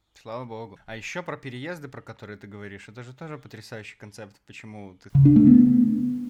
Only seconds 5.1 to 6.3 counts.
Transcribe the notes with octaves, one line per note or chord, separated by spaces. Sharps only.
C#3
D4
A3
B3